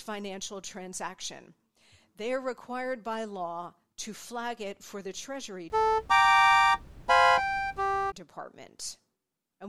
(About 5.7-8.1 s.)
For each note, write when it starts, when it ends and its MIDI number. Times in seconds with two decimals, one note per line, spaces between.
5.73 5.98 69
6.10 6.74 79
6.10 6.74 82
6.10 6.74 86
7.09 7.37 72
7.09 7.37 77
7.09 7.37 80
7.09 7.37 83
7.37 7.70 79
7.77 8.10 67